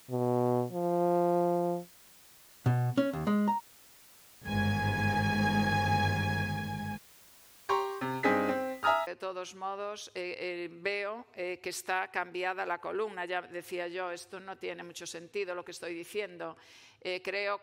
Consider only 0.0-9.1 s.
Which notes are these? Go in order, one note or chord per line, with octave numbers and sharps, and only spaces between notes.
B2
F3
B2
C#4
D#2
G#3
A#5
G1 G#2 D#3 G#5 G#6
G4 A#5 C6 C#6
C3
G2 C4 D#4 G#4 B6
C4
E5 G#5 A#5 D#6 F6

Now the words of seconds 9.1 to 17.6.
de todos modos eh, eh, veo eh, que está cambiada la columna. Ya decía yo, esto no tiene mucho sentido lo que estoy diciendo. creo